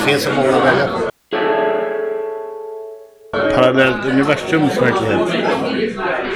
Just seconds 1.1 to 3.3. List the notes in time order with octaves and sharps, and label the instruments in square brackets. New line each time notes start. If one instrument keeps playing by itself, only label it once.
[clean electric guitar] G#4 A4 C#5 E5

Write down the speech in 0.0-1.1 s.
finns så många att välja.